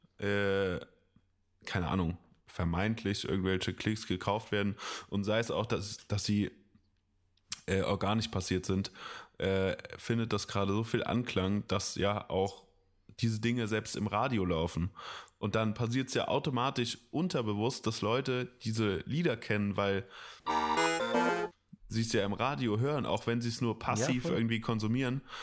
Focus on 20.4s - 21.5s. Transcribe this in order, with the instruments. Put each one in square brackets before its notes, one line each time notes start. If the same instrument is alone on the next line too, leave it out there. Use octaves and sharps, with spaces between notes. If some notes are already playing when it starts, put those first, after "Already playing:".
[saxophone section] D#2 [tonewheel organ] A#5 B5 D6
[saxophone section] E3 G#4
[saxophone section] A#2 [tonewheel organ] C5 A6
[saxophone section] A2 F3 [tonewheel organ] B3 A#4 D5
[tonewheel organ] G#4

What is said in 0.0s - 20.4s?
äh, keine Ahnung, vermeintlich irgendwelche Klicks gekauft werden und sei es auch, dass, dass sie äh, organisch passiert sind, äh, findet das gerade so viel Anklang, dass ja auch diese Dinge selbst im Radio laufen. Und dann passiert es ja automatisch unterbewusst, dass Leute diese Lieder kennen, weil